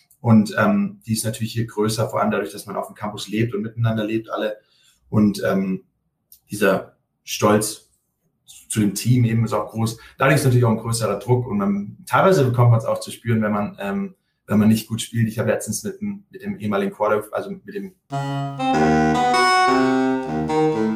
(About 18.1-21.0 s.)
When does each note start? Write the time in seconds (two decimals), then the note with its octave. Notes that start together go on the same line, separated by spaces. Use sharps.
18.12 C#3
18.59 C4
18.73 D#2
19.14 B3
19.34 F#4
19.68 C3
20.25 D#2
20.49 D#3
20.74 A2